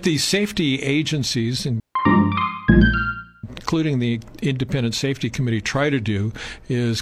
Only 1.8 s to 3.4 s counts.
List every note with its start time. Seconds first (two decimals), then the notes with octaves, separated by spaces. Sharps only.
1.95 C6
2.05 G2 F3 G#3 A#5 D6
2.32 D6
2.37 C6 D#6
2.68 A#1 A#2 F3 G#3 G#6
2.81 G6
2.93 F6